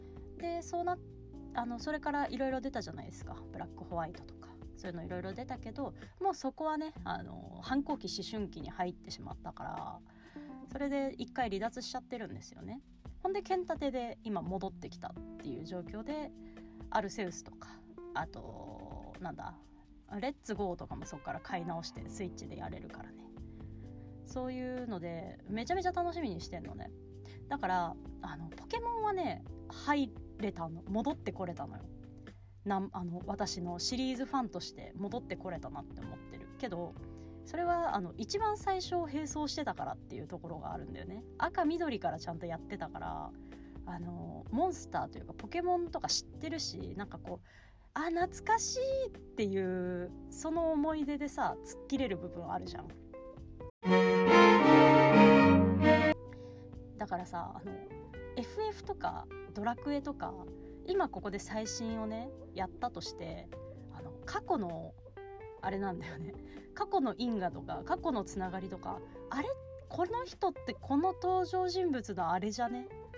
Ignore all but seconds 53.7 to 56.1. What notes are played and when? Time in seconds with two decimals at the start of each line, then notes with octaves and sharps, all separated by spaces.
53.85 F#3 A#4
54.27 G#3 C4 F4 A4 A#4
54.62 C#3 D#4 G4 A4 A#4
55.11 D#3 G#3 C#4 A#4 D#5
55.43 F#2
55.81 A#3 D#4